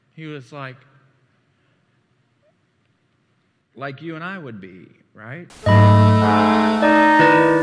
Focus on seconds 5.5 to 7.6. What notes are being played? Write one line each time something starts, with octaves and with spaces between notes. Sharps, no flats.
G#2 F#3 A3 D#5 B5
G#2 F#6
D#4 D5
D#3 E4 B4 D5